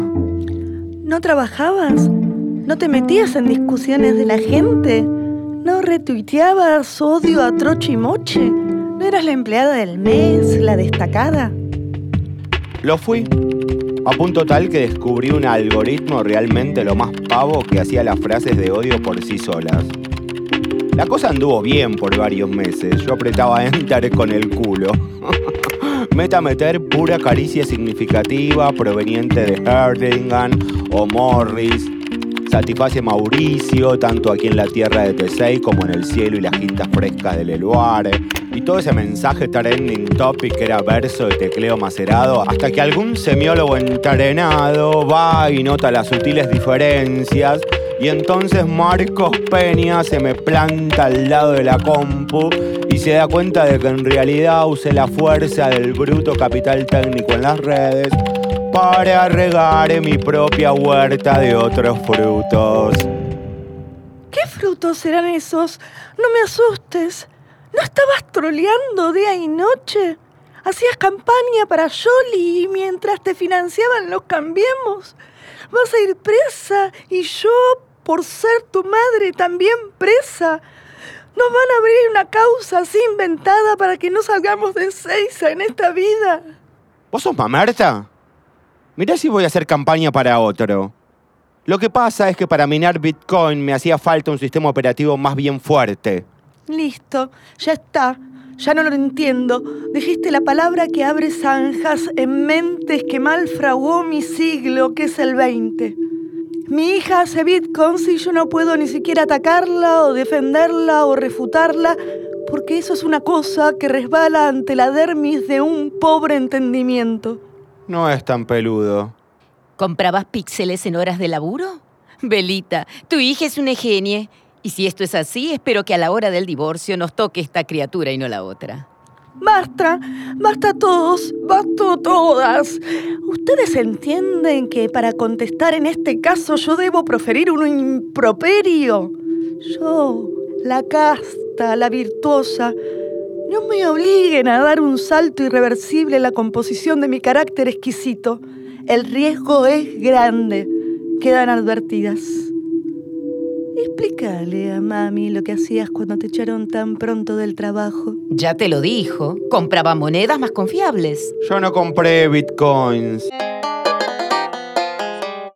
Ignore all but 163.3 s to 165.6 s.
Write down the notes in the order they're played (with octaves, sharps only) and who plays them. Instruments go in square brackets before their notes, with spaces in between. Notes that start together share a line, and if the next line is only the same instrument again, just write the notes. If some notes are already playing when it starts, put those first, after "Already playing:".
Already playing: [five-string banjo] C4
G#3
D4
G#3 B4 D5
G#4 C5
B3
F4
F3 D#4 G4
B3
F3 F4
G#3
G3